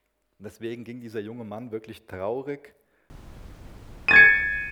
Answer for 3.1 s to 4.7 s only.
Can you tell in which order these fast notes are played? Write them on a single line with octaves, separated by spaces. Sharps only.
D#7 A6 G#6 C#7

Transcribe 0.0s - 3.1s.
Deswegen ging dieser junge Mann wirklich traurig